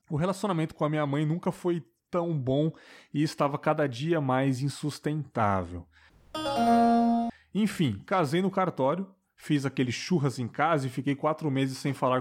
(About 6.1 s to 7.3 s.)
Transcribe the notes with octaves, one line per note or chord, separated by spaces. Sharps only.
D#4
C#4
A#3
A#3